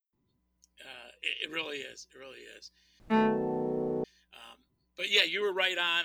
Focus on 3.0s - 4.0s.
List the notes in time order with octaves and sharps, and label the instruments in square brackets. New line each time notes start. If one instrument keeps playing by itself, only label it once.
[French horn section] D#3 F#3 B3 F#4 A4 [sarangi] A3